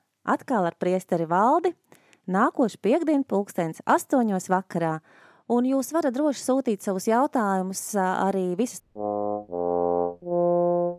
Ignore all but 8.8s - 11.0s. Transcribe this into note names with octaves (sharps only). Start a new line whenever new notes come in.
G#2
F2
F3